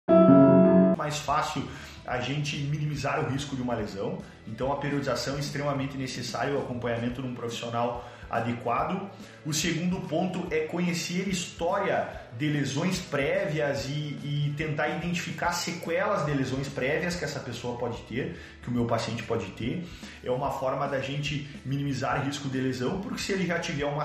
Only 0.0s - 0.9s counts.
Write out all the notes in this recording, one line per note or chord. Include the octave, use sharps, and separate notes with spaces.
F#2 E4
C#3
F#2
F#2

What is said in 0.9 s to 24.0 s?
mais fácil a gente minimizar o risco de uma lesão. Então a periodização é extremamente necessária, o acompanhamento de um profissional adequado. O segundo ponto é conhecer história de lesões prévias e, e, tentar identificar sequelas de lesões prévias que essa pessoa pode ter, que o meu paciente pode ter. É uma forma da gente minimizar risco de lesão, porque se ele já tiver uma